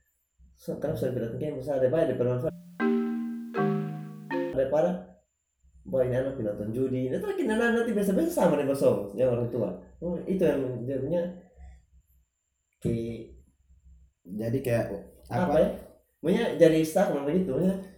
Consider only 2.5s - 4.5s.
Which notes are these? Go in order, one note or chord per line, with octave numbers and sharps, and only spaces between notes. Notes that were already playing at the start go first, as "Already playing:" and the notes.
Already playing: F3
A#3 D#4 G4
D#3 G#3 D#4 G4 A#4
C#4 F4 C5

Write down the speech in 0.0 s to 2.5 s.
Kenapa usah latihan kempo sa ada baik bermanfaat.